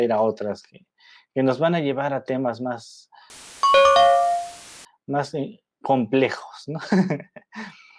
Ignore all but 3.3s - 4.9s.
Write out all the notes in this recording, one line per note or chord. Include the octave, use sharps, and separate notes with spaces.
C#6
C#5
D6
F5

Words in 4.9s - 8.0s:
más eh, complejos, ¿no?